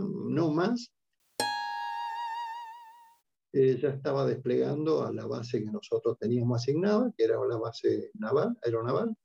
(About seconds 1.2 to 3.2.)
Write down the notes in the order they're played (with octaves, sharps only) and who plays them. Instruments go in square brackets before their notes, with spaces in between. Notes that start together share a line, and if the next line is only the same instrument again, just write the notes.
[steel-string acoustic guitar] G#5 [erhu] A#5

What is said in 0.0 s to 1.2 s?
no más,